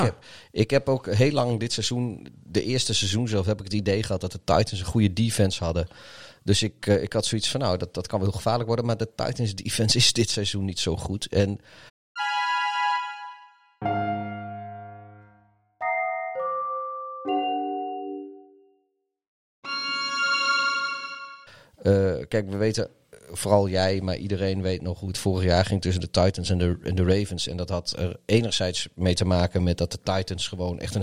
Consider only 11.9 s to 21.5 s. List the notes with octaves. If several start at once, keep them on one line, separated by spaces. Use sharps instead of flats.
G#5 B5 F6
G#2 F5
E5 F#5 A#5 D#6 A#6 C7
C5 D6
D4 G4 A#4 F#5 F7
C#5 F6